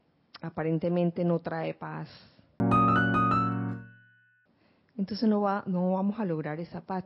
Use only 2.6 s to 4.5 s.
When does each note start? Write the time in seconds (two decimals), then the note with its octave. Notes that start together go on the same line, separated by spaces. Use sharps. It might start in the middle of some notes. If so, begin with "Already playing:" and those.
Already playing: A#2 F#3 C#4
2.71 D#6
2.88 E6
2.96 F#6
3.14 D#6
3.31 E6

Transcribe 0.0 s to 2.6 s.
aparentemente no trae paz,